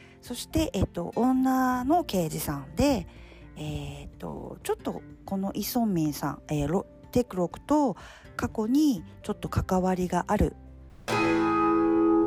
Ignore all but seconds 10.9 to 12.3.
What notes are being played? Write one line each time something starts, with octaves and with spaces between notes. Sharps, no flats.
A2 E3 E4 G#4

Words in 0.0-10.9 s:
そして、え、ー、と、女の刑事さんで、えっ、と、ちょっとこのイ・ソンミンさん、えー、テクロクと過去にちょっと関わりがある、